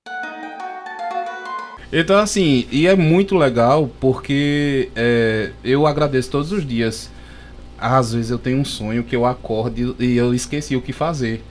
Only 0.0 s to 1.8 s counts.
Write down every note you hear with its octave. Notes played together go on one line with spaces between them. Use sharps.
F#5
D#4
G5
F#4
A5
F5
F#4
B4
C6
B5